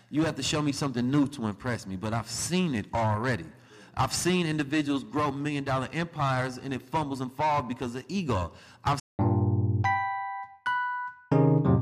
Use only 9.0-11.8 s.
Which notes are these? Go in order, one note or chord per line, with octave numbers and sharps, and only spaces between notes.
G2 A#2
G5 B5 B6
B5 F#6
C3 D#3 C#4 D#4 G#4
F2 A2 C3 F#3